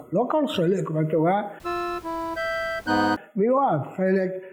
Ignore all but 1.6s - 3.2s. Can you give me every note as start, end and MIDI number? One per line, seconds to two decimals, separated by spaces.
1.65 1.98 65
1.65 1.98 88
2.04 2.33 64
2.36 2.79 76
2.36 2.79 91
2.87 3.14 44
2.87 3.14 59
2.87 3.14 63
2.87 3.14 90
2.87 3.14 91